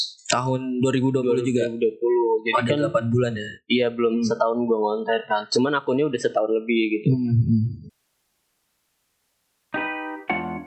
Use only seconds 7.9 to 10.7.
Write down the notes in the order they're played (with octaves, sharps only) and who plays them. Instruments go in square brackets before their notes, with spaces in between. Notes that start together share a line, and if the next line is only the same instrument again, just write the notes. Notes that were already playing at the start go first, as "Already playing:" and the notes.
[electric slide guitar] D#4 G4 B4
E2 G#3 D4 F4 C#5 F#5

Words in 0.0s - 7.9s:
Tahun 2020 juga? 2020 jadi ada kan 8 bulan ya? Iya belum setahun gue ngonten kan. Cuman akunnya udah setahun lebih gitu. Hmm,